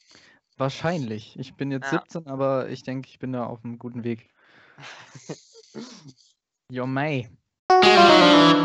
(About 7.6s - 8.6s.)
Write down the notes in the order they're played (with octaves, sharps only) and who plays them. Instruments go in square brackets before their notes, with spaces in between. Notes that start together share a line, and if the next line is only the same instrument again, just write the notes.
[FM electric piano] F#4
[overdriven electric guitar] G#3 [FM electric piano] F#4
[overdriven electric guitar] G3 [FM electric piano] F4
[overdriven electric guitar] F#3 [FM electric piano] D#4
[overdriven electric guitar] F3 [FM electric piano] D4
[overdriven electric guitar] E3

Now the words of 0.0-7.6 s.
Wahrscheinlich. Ich bin jetzt ja. 17, aber ich denke, ich bin da auf einem guten Weg. Jo, May.